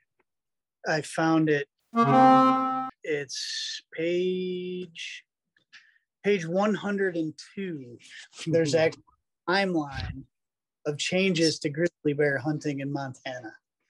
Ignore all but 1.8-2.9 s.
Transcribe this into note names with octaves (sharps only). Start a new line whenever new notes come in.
A#3
C#3
C4